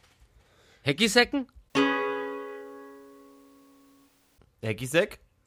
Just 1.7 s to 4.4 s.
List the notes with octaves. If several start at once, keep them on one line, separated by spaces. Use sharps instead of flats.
C#4 G#4 B4